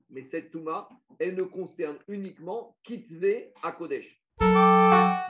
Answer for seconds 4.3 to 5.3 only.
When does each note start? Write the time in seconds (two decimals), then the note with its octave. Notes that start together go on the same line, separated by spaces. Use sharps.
4.41 F#3 A4 A#4
4.56 G5 D6
4.92 F#4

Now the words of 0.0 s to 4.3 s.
Mais cette Touma, elle ne concerne uniquement Kitve à Kodesh.